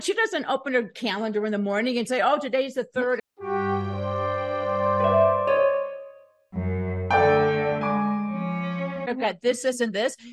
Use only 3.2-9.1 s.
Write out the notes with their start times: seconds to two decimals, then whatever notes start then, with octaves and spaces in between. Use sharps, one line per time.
3.39 G2 F#4 G4 G5
3.91 C5 D5
5.00 B4 E5
5.47 C#5 D#5
6.54 F#2
7.11 D3 A3 A4 D5 G5
7.81 G#3 G#5 D6
8.29 F3 C#4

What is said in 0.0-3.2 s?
She doesn't open her calendar in the morning and say, Oh, today's the third.